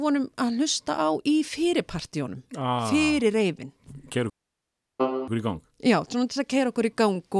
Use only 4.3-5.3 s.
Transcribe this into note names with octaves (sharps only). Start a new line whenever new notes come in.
C3